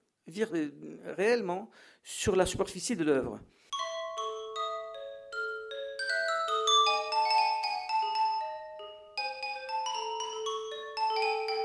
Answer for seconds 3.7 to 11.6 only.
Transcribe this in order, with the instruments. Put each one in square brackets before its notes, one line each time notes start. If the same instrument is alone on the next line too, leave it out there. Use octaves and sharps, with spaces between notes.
[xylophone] C#6
E5 C6
A4 C#6
E5 D#6
C#5
A4 F6
C#5
G6
E5 F#6
E6
A4 D#6
D6
D#5 G#5
A5
F#5
A5
G#5
F#5 G#5
A5
G#4
A5
D#5
G#4
C5 G#5
G#5
C5
A5
B5
A4 A#5
B5
A4
C#6
D5
A5
A4
G5
G#5
A4 G5